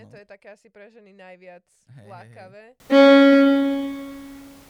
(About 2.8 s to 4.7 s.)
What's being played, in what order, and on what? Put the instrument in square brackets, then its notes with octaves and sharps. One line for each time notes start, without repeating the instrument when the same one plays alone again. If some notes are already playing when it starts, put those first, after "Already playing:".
[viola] C#4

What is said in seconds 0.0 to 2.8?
Áno. To je také asi pre ženy najviac Hej, hej, hej. lákavé.